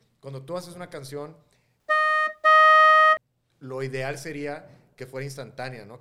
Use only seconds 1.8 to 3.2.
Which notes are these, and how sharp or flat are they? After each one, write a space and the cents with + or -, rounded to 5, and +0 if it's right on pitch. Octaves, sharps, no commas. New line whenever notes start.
D#5 -10
D#5 +10